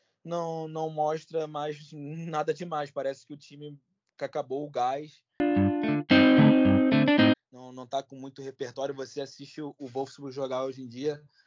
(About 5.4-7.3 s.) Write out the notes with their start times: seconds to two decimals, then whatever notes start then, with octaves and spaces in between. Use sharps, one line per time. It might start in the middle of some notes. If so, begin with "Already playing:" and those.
Already playing: D4 F4
5.56 G2
5.83 D3 A3
6.10 G2 C4 D#4
6.38 D3 A3
6.65 G2
6.92 D3 A3
7.08 D4
7.18 A2 C4 D#4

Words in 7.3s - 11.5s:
não, não tá com muito repertório. Você assiste o, o Wolfsburg jogar hoje em dia,